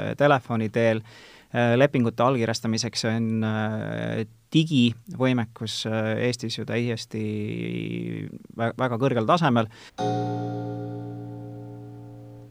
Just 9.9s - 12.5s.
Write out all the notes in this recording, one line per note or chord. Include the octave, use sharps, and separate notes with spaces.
A#1 F3 G#3 F#4 D#6